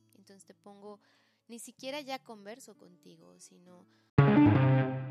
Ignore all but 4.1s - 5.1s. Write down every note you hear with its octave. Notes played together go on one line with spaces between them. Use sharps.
C#3
G#3
D4
G#2
C3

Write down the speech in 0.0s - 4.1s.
Entonces te pongo, ni siquiera ya converso contigo, sino